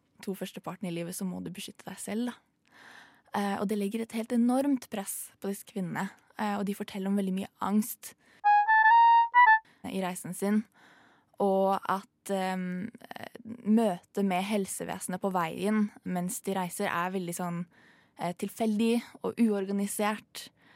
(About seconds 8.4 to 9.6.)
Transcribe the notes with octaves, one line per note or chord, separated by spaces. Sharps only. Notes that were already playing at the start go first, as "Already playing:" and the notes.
G#5
A5
A5
A#5
B5
A5